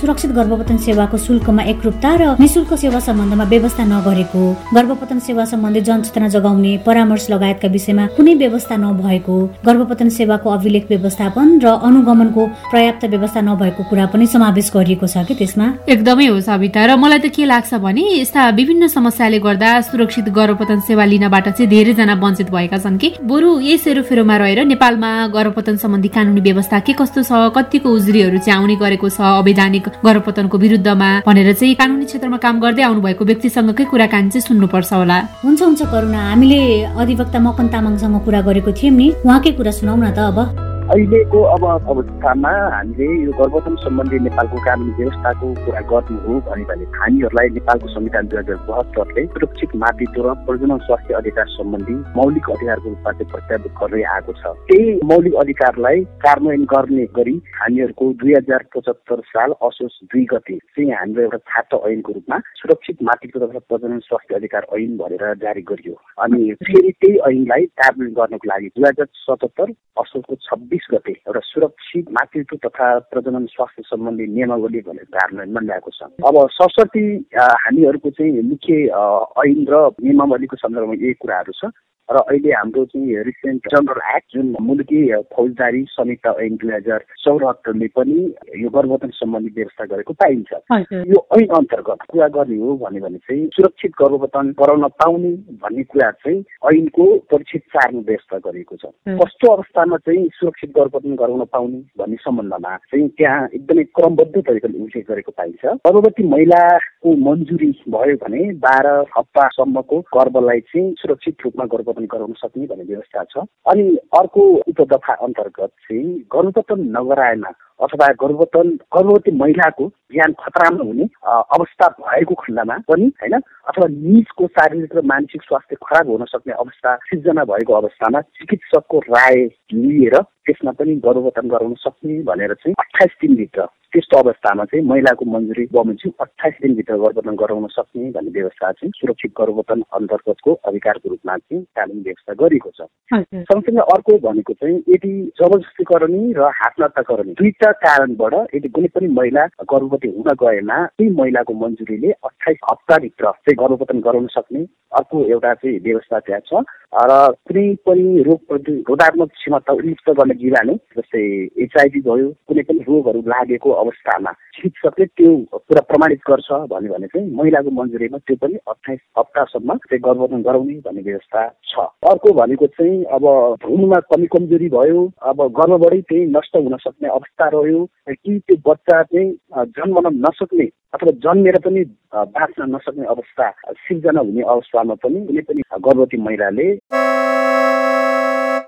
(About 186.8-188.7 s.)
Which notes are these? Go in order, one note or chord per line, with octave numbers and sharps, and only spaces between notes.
C4 C#5 E5